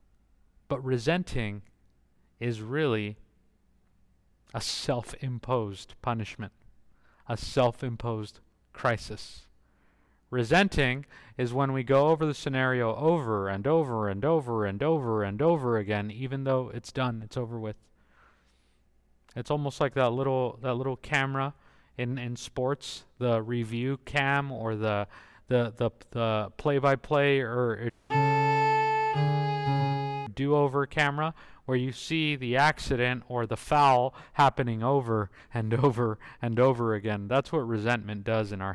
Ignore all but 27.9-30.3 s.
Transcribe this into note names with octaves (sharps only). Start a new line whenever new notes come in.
C#3 A4
D3 G#4
C#3